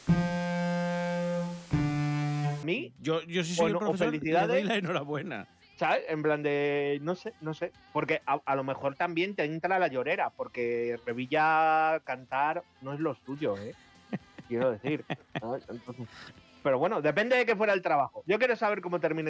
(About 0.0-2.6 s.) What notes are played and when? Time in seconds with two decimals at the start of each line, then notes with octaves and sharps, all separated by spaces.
0.09 F3
1.73 D3